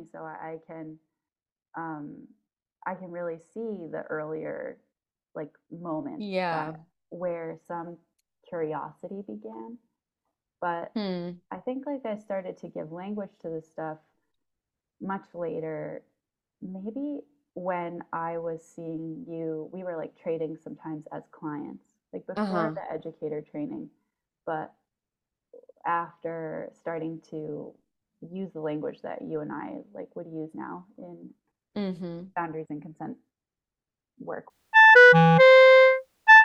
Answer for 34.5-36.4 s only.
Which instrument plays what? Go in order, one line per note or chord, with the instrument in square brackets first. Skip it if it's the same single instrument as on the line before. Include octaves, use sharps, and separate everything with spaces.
[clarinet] A5
B4
E3
C5
A5